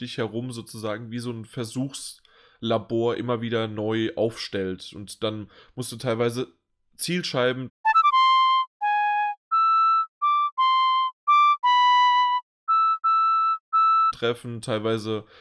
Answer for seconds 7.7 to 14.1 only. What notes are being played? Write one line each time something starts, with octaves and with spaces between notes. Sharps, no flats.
A5
E6
D6
C6
G#5
E6
D6
C6
D6
B5
E6
E6
E6